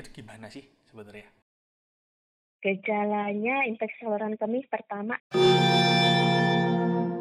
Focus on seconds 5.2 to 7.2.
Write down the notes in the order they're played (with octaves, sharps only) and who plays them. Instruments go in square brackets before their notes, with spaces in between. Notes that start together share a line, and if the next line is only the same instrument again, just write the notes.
[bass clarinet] C#3 [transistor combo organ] F3 A#3 [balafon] F#4 [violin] G5 A6